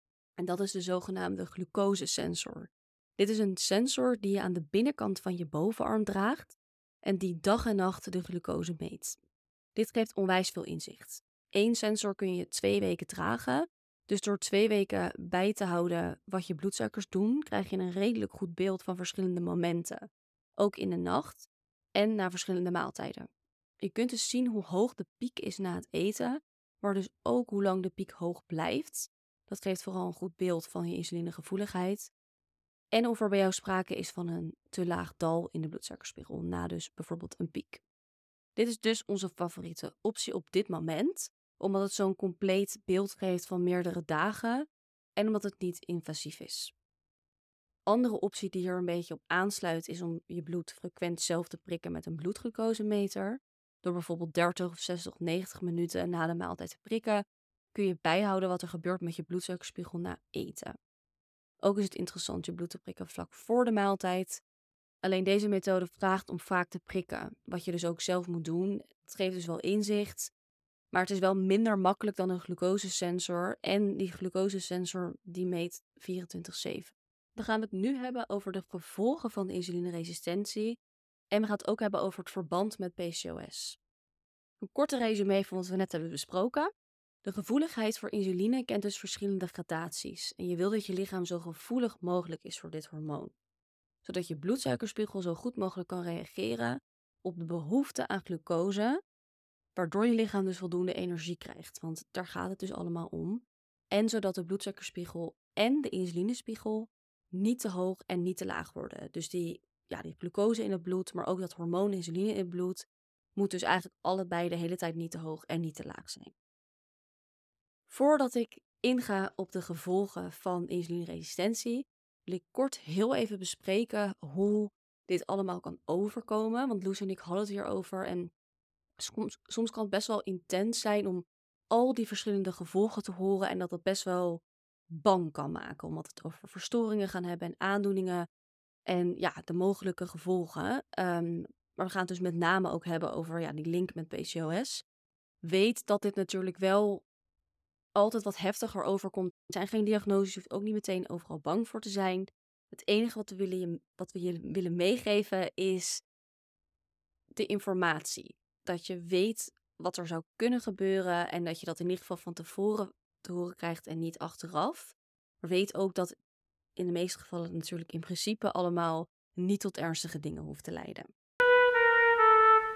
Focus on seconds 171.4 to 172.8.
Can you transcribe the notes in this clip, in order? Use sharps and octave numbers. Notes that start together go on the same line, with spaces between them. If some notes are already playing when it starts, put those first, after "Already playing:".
Already playing: B4
A#4
A4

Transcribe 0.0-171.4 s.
En dat is de zogenaamde glucosesensor. Dit is een sensor die je aan de binnenkant van je bovenarm draagt en die dag en nacht de glucose meet. Dit geeft onwijs veel inzicht. Eén sensor kun je twee weken dragen, dus door twee weken bij te houden wat je bloedsuikers doen, krijg je een redelijk goed beeld van verschillende momenten, ook in de nacht en na verschillende maaltijden. Je kunt dus zien hoe hoog de piek is na het eten, maar dus ook hoe lang de piek hoog blijft dat geeft vooral een goed beeld van je insulinegevoeligheid. En of er bij jou sprake is van een te laag dal in de bloedsuikerspiegel, na dus bijvoorbeeld een piek. Dit is dus onze favoriete optie op dit moment, omdat het zo'n compleet beeld geeft van meerdere dagen en omdat het niet invasief is. Andere optie die hier een beetje op aansluit is om je bloed frequent zelf te prikken met een bloedglucosemeter. Door bijvoorbeeld 30 of 60 of 90 minuten na de maaltijd te prikken kun je bijhouden wat er gebeurt met je bloedsuikerspiegel na eten. Ook is het interessant je bloed te prikken vlak voor de maaltijd. Alleen deze methode vraagt om vaak te prikken, wat je dus ook zelf moet doen. Het geeft dus wel inzicht, maar het is wel minder makkelijk dan een glucosesensor. En die glucosesensor die meet 24/7. Dan gaan we het nu hebben over de gevolgen van de insulineresistentie. En we gaan het ook hebben over het verband met PCOS. Een korte resume van wat we net hebben besproken. De gevoeligheid voor insuline kent dus verschillende gradaties en je wil dat je lichaam zo gevoelig mogelijk is voor dit hormoon, zodat je bloedsuikerspiegel zo goed mogelijk kan reageren op de behoefte aan glucose, waardoor je lichaam dus voldoende energie krijgt, want daar gaat het dus allemaal om. En zodat de bloedsuikerspiegel en de insulinespiegel niet te hoog en niet te laag worden. Dus die, ja, die glucose in het bloed, maar ook dat hormoon insuline in het bloed, moet dus eigenlijk allebei de hele tijd niet te hoog en niet te laag zijn. Voordat ik inga op de gevolgen van insulineresistentie, wil ik kort heel even bespreken hoe dit allemaal kan overkomen. Want Loes en ik hadden het hierover. En soms, soms kan het best wel intens zijn om al die verschillende gevolgen te horen. En dat dat best wel bang kan maken. Omdat het over verstoringen gaan hebben en aandoeningen. En ja, de mogelijke gevolgen. Ehm, maar we gaan het dus met name ook hebben over ja, die link met PCOS. Weet dat dit natuurlijk wel altijd wat heftiger overkomt. Er zijn geen diagnoses, je hoeft ook niet meteen overal bang voor te zijn. Het enige wat we, willen, wat we je willen meegeven is de informatie. Dat je weet wat er zou kunnen gebeuren en dat je dat in ieder geval van tevoren te horen krijgt en niet achteraf. Maar weet ook dat in de meeste gevallen natuurlijk in principe allemaal niet tot ernstige dingen hoeft te leiden.